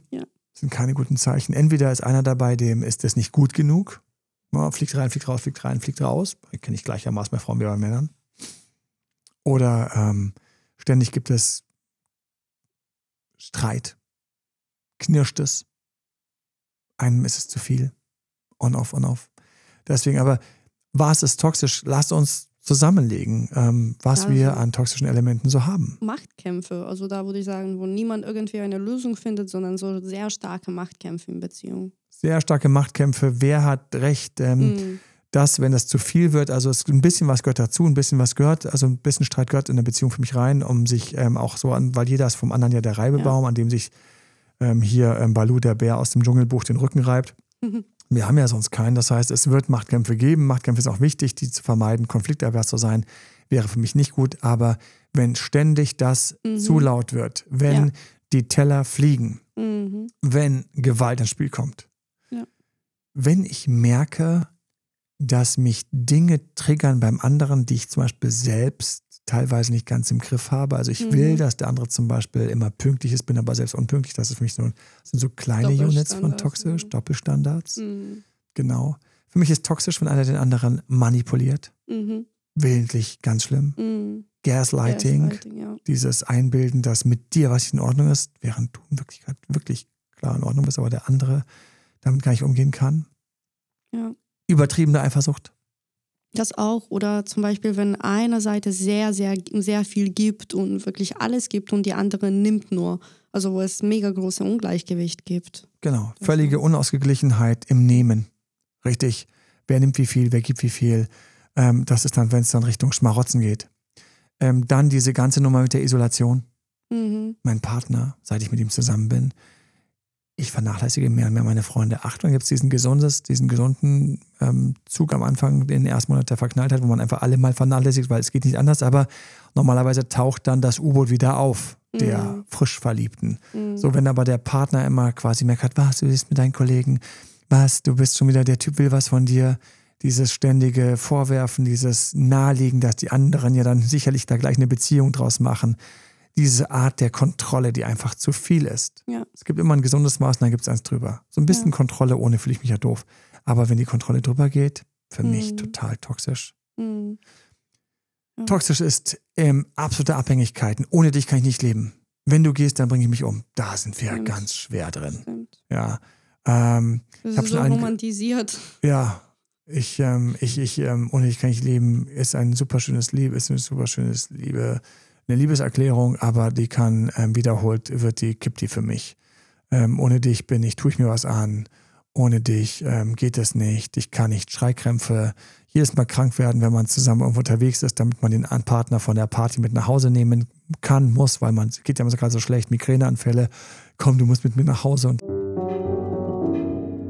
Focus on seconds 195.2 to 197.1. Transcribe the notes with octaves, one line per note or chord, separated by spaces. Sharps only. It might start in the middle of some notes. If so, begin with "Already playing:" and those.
Already playing: E3 G3
G2
F#3 F#4
G4
F#4
G1 G4
F#4
G4
F#3 F#4
G4
F#3 F#4
F#2 E3 E4
G1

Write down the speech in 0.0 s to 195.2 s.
Ja. Sind keine guten Zeichen. Entweder ist einer dabei, dem ist das nicht gut genug. Ja, fliegt rein, fliegt raus, fliegt rein, fliegt raus. Kenne ich gleichermaßen bei Frauen wie bei Männern. Oder ähm, ständig gibt es Streit. Knirscht es. Einem ist es zu viel. On-off, on-off. Deswegen aber, was ist toxisch? Lasst uns zusammenlegen, ähm, was also, wir an toxischen Elementen so haben. Machtkämpfe, also da würde ich sagen, wo niemand irgendwie eine Lösung findet, sondern so sehr starke Machtkämpfe in Beziehungen. Sehr starke Machtkämpfe, wer hat Recht, ähm, mm. dass, wenn das zu viel wird, also es, ein bisschen was gehört dazu, ein bisschen was gehört, also ein bisschen Streit gehört in eine Beziehung für mich rein, um sich ähm, auch so an, weil jeder ist vom anderen ja der Reibebaum, ja. an dem sich ähm, hier ähm, Balu, der Bär aus dem Dschungelbuch, den Rücken reibt. Wir haben ja sonst keinen. Das heißt, es wird Machtkämpfe geben. Machtkämpfe ist auch wichtig, die zu vermeiden. Konflikterwärts zu sein, wäre für mich nicht gut. Aber wenn ständig das mhm. zu laut wird, wenn ja. die Teller fliegen, mhm. wenn Gewalt ins Spiel kommt, ja. wenn ich merke, dass mich Dinge triggern beim anderen, die ich zum Beispiel selbst teilweise nicht ganz im Griff habe. Also ich mhm. will, dass der andere zum Beispiel immer pünktlich ist, bin aber selbst unpünktlich. Das ist für mich so, sind so kleine Units von toxisch, mhm. Doppelstandards. Mhm. Genau. Für mich ist toxisch, wenn einer den anderen manipuliert. Mhm. Willentlich, ganz schlimm. Mhm. Gaslighting, Gaslighting ja. dieses Einbilden, dass mit dir was in Ordnung ist, während du in Wirklichkeit wirklich klar in Ordnung bist, aber der andere damit gar nicht umgehen kann. Ja. Übertriebene Eifersucht. Das auch. Oder zum Beispiel, wenn eine Seite sehr, sehr, sehr viel gibt und wirklich alles gibt und die andere nimmt nur. Also wo es mega große Ungleichgewicht gibt. Genau. Völlige Unausgeglichenheit im Nehmen. Richtig. Wer nimmt wie viel, wer gibt wie viel. Ähm, das ist dann, wenn es dann Richtung Schmarotzen geht. Ähm, dann diese ganze Nummer mit der Isolation. Mhm. Mein Partner, seit ich mit ihm zusammen bin, ich vernachlässige mehr und mehr meine Freunde. Achtung, gibt es diesen, gesundes, diesen gesunden ähm, Zug am Anfang, den ersten Monat der Verknalltheit, wo man einfach alle mal vernachlässigt, weil es geht nicht anders. Aber normalerweise taucht dann das U-Boot wieder auf, der mhm. frisch Verliebten. Mhm. So, wenn aber der Partner immer quasi merkt, was, du bist mit deinen Kollegen, was, du bist schon wieder, der Typ will was von dir, dieses ständige Vorwerfen, dieses Nahelegen, dass die anderen ja dann sicherlich da gleich eine Beziehung draus machen diese Art der Kontrolle, die einfach zu viel ist. Ja. Es gibt immer ein gesundes Maß, und dann gibt es eins drüber. So ein bisschen ja. Kontrolle ohne fühle ich mich ja doof. Aber wenn die Kontrolle drüber geht, für mhm. mich total toxisch. Mhm. Ja. Toxisch ist ähm, absolute Abhängigkeiten. Ohne dich kann ich nicht leben. Wenn du gehst, dann bringe ich mich um. Da sind wir Stimmt. ganz schwer drin. Stimmt. Ja. Ähm, das ist so romantisiert. Ja. Ich, ähm, ich, ich, ähm, ohne dich kann ich leben, ist ein super schönes Liebe, ist ein super schönes Liebe, eine Liebeserklärung, aber die kann ähm, wiederholt, wird die, kippt die für mich. Ähm, ohne dich bin ich, tue ich mir was an. Ohne dich ähm, geht es nicht. Ich kann nicht Schreikrämpfe. Jedes Mal krank werden, wenn man zusammen irgendwo unterwegs ist, damit man den Partner von der Party mit nach Hause nehmen kann, muss, weil man geht ja gerade so schlecht, Migräneanfälle. Komm, du musst mit mir nach Hause und